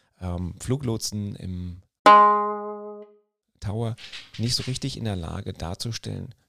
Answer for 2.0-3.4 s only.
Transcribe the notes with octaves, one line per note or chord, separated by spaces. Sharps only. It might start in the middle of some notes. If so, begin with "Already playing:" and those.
G#3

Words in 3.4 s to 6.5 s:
Tower, nicht so richtig in der Lage darzustellen,